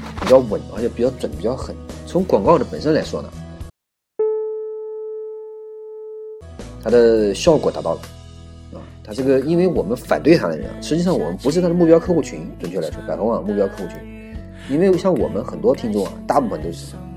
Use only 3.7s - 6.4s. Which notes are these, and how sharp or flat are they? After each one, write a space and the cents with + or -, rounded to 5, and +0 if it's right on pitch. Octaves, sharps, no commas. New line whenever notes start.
A4 -25